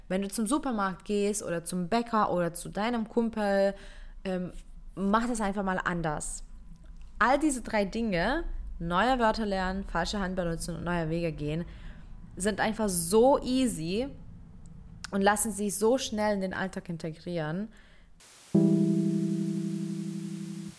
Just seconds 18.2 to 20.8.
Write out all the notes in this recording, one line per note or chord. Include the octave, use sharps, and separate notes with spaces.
E3 G3 G#3 E4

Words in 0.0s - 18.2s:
Wenn du zum Supermarkt gehst oder zum Bäcker oder zu deinem Kumpel, ähm, mach das einfach mal anders. All diese drei Dinge, neue Wörter lernen, falsche Hand benutzen und neue Wege gehen, sind einfach so easy und lassen sich so schnell in den Alltag integrieren,